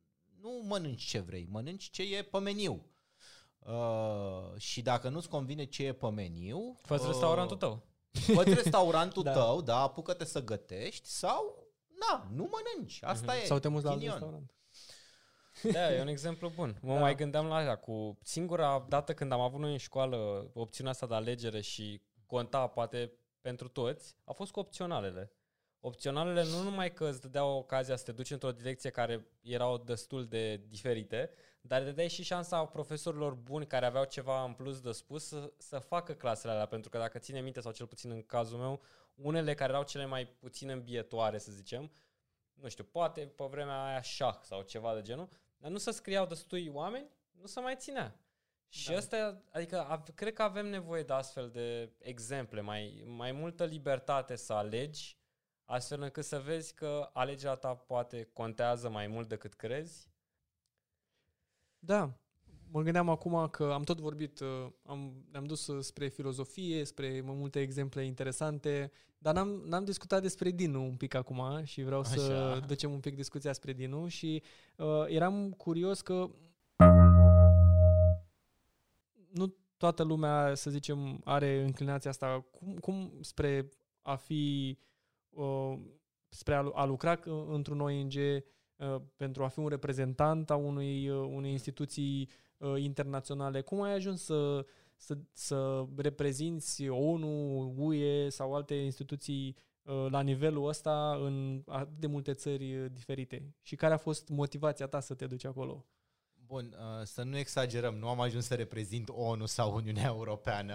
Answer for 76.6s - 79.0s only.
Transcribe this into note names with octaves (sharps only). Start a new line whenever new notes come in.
F2 D#5